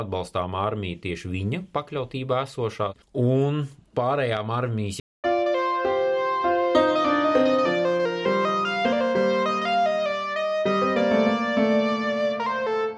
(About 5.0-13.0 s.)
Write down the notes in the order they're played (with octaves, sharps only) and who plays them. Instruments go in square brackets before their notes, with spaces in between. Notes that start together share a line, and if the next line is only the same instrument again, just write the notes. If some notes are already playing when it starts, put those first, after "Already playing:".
[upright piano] F4 [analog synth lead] D5
[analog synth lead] D5
C5
[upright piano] G4
F4
D#4
[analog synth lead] D#5
[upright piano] D4 [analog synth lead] D5
[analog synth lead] D#5
[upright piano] C4
[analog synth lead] D#5
D#5
[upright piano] F3 [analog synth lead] D5
[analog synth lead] C5
C5
A#4
[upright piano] G3 [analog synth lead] C5
[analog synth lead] D#5
F5
[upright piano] A#3 [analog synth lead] C5
[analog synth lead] D5
C5
[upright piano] G3 [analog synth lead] C5
[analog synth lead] D#5
D#5
F5
D#5
D5
D#5
[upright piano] G3 [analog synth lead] D#5
[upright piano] C4
[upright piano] A#3 [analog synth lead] D5
[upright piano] A3
A#3
A3
[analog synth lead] A#4
C5
A4